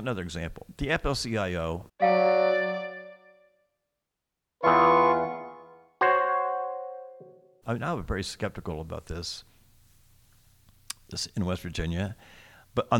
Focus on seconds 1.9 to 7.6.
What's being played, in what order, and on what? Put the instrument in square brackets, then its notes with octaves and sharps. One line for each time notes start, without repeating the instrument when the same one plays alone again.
[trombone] F#3 [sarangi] D5 [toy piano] F5 G5 A5
[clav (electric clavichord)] E2 E3 [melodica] F4 C#6 [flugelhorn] B4
[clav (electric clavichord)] F#4 C5 C#5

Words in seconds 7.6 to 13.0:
I mean, I'm very skeptical about this. This in West Virginia, but on